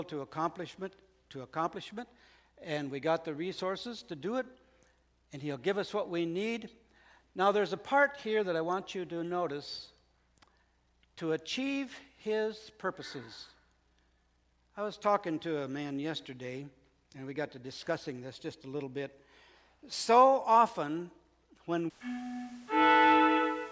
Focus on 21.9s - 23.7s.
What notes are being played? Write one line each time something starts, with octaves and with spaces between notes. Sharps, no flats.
B3
D#4 A4 B4 E5